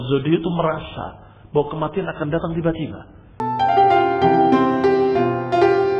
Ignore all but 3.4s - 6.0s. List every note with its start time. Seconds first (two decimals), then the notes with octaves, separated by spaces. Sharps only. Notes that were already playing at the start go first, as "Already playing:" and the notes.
Already playing: B2 A4 A5
3.59 G5
3.68 F5
3.77 G4 G5
3.90 F4 F5
4.22 C3 E3 G4 G5
4.52 C4 C5
4.84 G4
5.15 B2 F4
5.52 F4
5.61 G4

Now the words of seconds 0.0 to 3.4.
zuhud itu merasa bahwa kematian akan datang tiba-tiba.